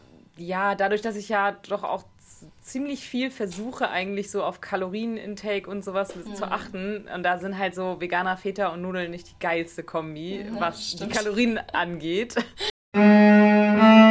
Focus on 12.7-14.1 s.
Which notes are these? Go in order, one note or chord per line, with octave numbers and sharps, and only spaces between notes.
G#3
A3